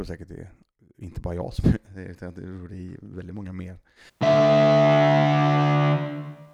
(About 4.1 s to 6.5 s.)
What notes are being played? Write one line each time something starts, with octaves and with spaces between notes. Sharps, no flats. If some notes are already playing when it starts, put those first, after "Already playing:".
D3 E5